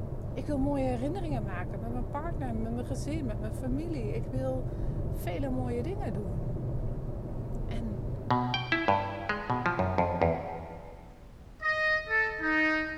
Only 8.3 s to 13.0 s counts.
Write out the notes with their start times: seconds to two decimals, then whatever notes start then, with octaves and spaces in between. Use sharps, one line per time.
8.31 B2
8.54 G5
8.72 E4
8.88 G2
9.29 G#3
9.50 B2
9.66 F3
9.79 F#2
9.98 F2
10.22 E2
11.62 D#5
12.08 A4
12.40 D#4